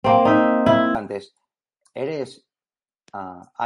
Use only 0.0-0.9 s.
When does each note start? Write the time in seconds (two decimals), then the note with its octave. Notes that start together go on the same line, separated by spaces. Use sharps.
0.04 A#3 C4
0.25 D#4 E5
0.66 E4